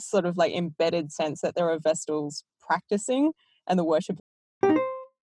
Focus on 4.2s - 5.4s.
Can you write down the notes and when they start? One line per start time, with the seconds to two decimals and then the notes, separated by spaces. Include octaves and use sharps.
4.63 G4
4.69 D#4
4.76 C5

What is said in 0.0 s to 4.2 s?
sort of like embedded sense that there are Vestals practicing and the worship